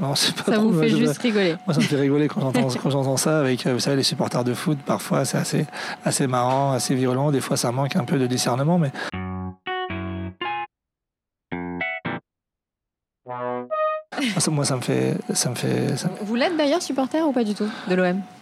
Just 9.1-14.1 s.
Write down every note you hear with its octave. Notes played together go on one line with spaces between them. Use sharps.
F#2
F#4
F#2 E4
F4 G#5
F2
E5 F#5
F2 A#2 D3 E3 G3
B2
D#5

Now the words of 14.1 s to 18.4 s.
moi, ça, moi, ça me fait ça me fait. Ça... Vous l'êtes d'ailleurs supporter ou pas du tout de l'OM